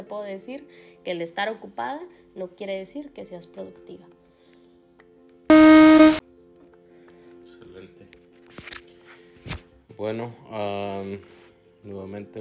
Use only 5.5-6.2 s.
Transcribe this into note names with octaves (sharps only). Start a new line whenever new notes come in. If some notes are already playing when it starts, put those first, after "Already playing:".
Already playing: D#4
D#4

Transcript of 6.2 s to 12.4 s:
Excelente. Bueno, nuevamente